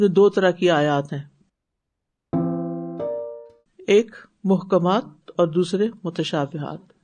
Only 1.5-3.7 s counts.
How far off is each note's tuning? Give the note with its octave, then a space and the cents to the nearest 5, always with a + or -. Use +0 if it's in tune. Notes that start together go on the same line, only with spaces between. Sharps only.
E3 +45 C4 +0
A#4 +0 D5 +0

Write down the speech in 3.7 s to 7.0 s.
ایک محکمات اور دوسرے متشابہات